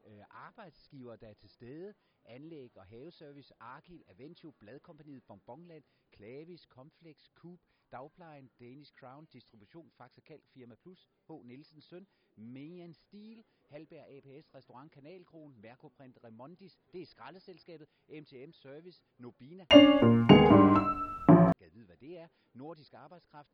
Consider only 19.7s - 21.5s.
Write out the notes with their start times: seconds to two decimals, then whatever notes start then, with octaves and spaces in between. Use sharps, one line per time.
19.71 C#4 D4 D5 C7 F7
20.02 A#2
20.29 D#2 G#3 B3 G#4 C#7 F7
20.50 G#2 G3 D4
20.76 E6
21.29 A1 F3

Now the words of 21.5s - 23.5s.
gad vide hvad det er, Nordisk Arbejdskraft,